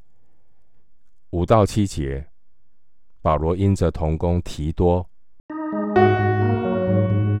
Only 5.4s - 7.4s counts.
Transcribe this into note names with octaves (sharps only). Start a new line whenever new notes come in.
D#4
G#3
G#2 F#4
G#2
A#3
F#3
G#2
G#2